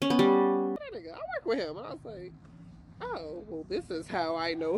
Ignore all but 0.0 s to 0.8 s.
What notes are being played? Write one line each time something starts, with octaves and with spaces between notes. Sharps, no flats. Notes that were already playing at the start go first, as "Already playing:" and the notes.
C#4
B3
G3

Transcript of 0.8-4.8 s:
that nigga? I work with him," and I was like. Oh well, this is how I know.